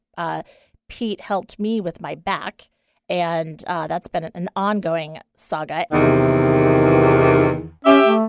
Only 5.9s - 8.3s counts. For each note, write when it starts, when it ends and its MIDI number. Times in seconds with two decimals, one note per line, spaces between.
5.92 7.68 40
5.92 7.57 48
5.92 7.68 51
7.85 7.99 61
7.85 8.12 67
7.85 8.12 76
8.05 8.24 57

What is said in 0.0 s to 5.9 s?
Uh, Pete helped me with my back, and uh, that's been an ongoing saga.